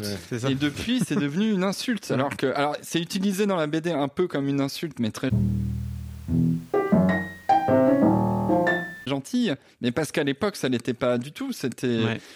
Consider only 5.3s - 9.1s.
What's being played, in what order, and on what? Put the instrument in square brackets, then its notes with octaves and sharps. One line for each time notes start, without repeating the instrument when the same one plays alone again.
[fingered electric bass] D#1 G3
E1 E2
[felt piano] G4
F#2
A#6
G5
C3
C#4
D#1
F3
A6